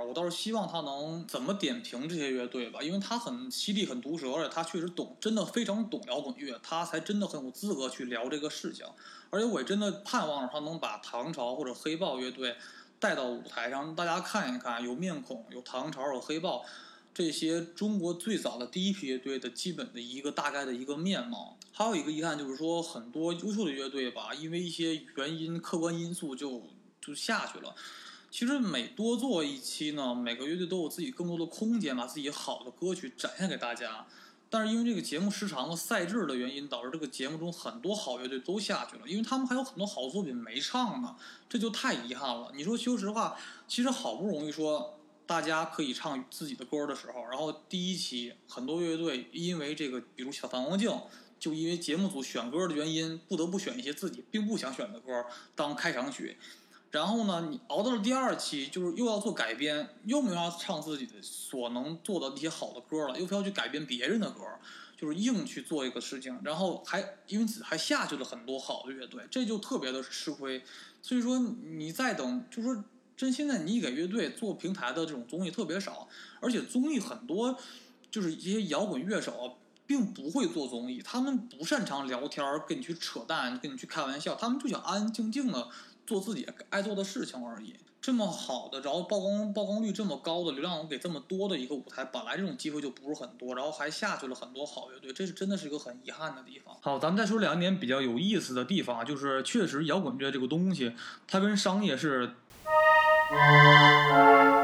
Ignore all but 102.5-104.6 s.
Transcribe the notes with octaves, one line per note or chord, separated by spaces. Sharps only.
D#5 A#5
D3 B5 C6 G6 A6
C#4 A4 F5